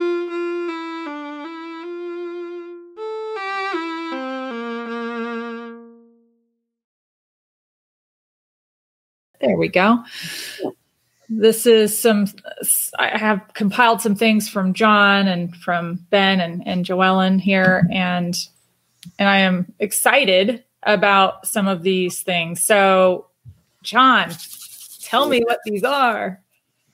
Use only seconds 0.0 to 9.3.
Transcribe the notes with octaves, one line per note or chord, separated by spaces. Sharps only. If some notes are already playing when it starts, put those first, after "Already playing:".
Already playing: F4
F4
E4
D4
E4
F4
A4
G4
E4
C4
A#3
A#3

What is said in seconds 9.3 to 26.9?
There we go. This is some, I have compiled some things from John and from Ben and, and Jo Ellen here, and and I am excited about some of these things. So, John, tell me what these are.